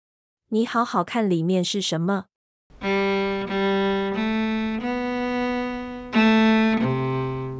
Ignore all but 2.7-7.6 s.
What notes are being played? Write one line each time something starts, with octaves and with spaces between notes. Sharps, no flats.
G3
G3
A3
B3
A3
C3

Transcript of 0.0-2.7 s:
你好好看里面是什么？”